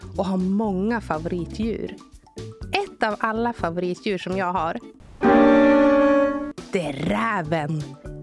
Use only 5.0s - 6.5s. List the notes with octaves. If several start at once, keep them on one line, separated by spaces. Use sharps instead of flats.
A#3 C#4 D4 G4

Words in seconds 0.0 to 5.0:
och har många favoritdjur. Ett av alla favoritdjur som jag har,